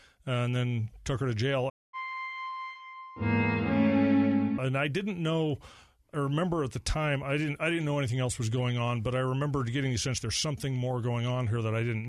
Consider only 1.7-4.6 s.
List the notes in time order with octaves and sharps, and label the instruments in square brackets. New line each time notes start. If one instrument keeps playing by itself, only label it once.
[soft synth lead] C6
[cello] E2 A#3 [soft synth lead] G#2
[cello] A3 C#4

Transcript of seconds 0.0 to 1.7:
and then took her to jail.